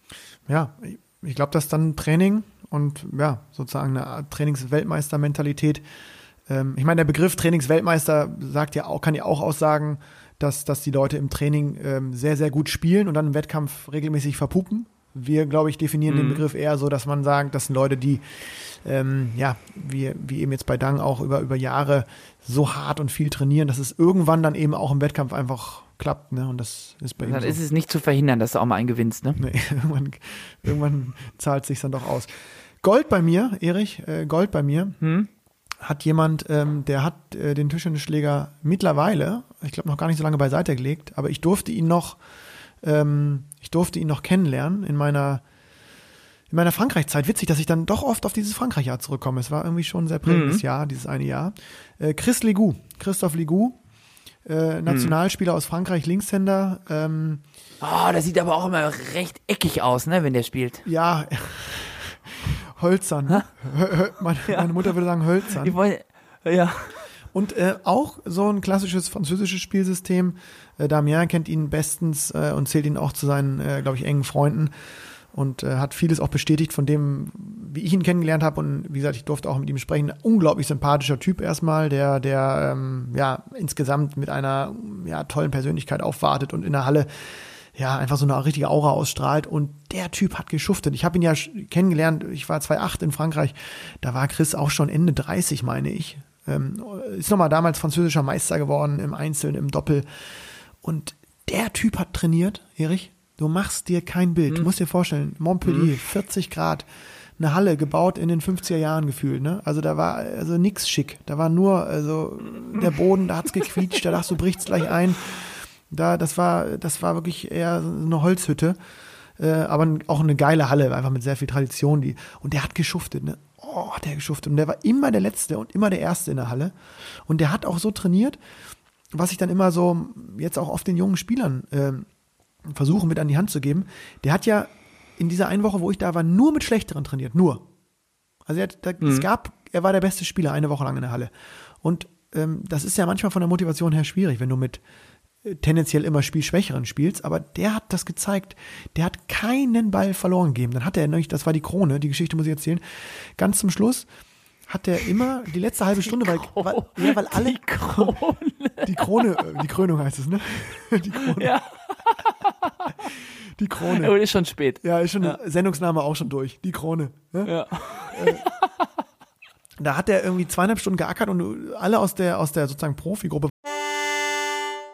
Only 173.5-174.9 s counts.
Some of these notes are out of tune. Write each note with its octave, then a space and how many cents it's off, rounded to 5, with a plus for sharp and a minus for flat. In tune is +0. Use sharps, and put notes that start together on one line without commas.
D4 +0 G4 +5